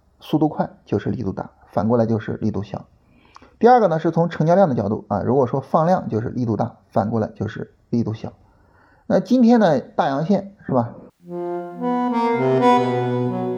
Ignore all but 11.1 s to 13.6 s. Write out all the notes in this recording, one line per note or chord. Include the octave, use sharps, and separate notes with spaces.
F3
B3
A#3
C3
B3
B2
F#3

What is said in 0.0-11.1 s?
速度快，就是力度大；反过来就是力度小。第二个呢，是从成交量的角度啊，如果说放量就是力度大，反过来就是力度小。那今天呢大阳线是吧？